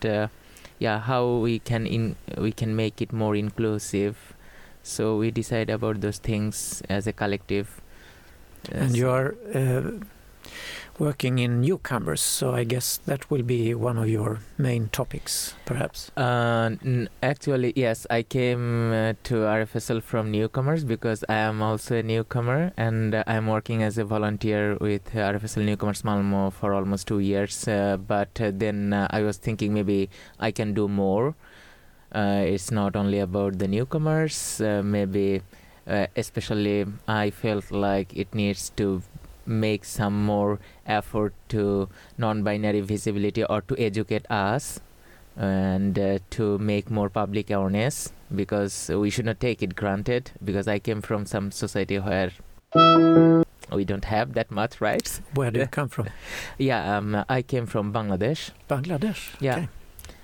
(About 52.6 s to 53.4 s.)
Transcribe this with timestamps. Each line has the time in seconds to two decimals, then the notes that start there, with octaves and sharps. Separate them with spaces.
52.75 E3 E5
52.95 E4
53.16 E3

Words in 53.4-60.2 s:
we don't have that much rights Where do you come from? yeah um, i came from bangladesh Bangladesh. yeah Okay.